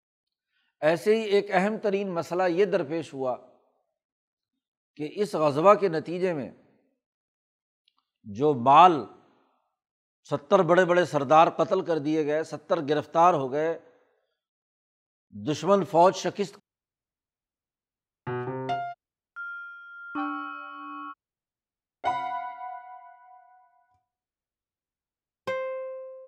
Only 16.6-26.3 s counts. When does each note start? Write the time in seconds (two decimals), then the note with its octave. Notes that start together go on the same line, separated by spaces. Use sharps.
18.27 B2
18.47 C3
18.69 F5
19.36 F6
20.15 D4 G5 C#6 E6
22.04 F5 F#5 B5
25.47 C5